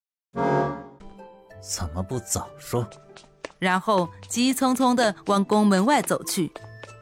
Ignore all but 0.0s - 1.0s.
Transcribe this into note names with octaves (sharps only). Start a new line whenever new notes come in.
D2 C#3 F#3 A#3